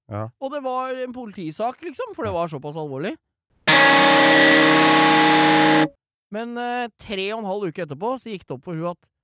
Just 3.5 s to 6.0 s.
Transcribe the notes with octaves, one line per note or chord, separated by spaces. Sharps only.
D#3 C#4